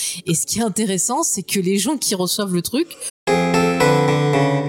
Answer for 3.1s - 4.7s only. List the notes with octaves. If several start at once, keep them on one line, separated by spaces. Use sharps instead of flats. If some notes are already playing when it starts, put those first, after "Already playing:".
F2 G#4
F2 A4
D3 B4
D3
C#3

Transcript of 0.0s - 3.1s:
Et ce qui est intéressant, c'est que les gens qui reçoivent le truc,